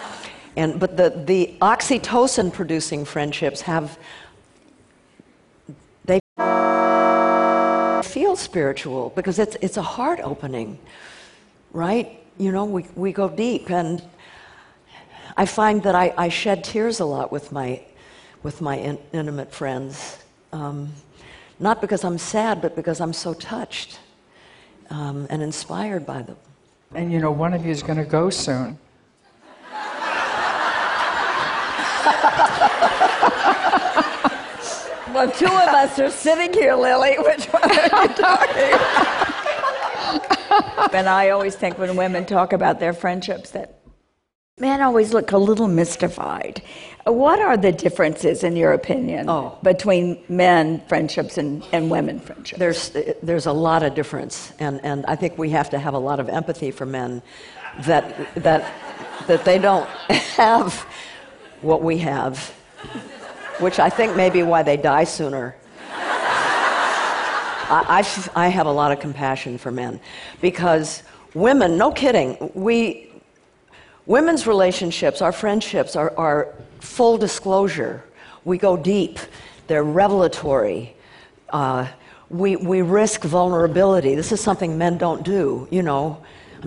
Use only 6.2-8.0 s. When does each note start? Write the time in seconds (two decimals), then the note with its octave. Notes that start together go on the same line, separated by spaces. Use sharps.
6.38 F#3 A#3 E4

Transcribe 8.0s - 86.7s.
feel spiritual because it's, it's a heart opening, right? You know, we, we go deep. And I find that I, I shed tears a lot with my, with my in, intimate friends. Um, not because I'm sad, but because I'm so touched um, and inspired by them. And you know, one of you is going to go soon. Well, two of us are sitting here, Lily. Which one are you talking about? and I always think when women talk about their friendships that men always look a little mystified. Uh, what are the differences, in your opinion, Oh. between men friendships and, and women friendships? There's, there's a lot of difference, and, and I think we have to have a lot of empathy for men that, that, that they don't have what we have, which I think may be why they die sooner. I I have a lot of compassion for men because women, no kidding, we, Women's relationships, our friendships, are, are full disclosure. We go deep, they're revelatory. Uh, we, we risk vulnerability. This is something men don't do, you know. I